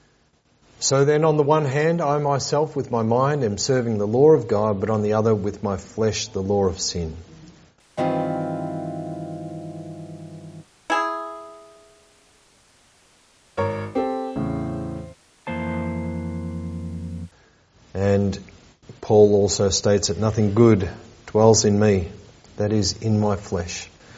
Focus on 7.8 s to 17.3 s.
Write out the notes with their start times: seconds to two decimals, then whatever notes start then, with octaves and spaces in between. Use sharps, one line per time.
7.97 G2 D#3 E3 C4 E4 F4
10.90 E4 G#4
13.57 G#1 A#4 C#5
13.95 C4 G4 A4
14.36 E2 A2 C#3
15.47 F2 E3 A#3 C5 A5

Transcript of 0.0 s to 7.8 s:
So then on the one hand, I myself with my mind am serving the law of God, but on the other with my flesh the law of sin.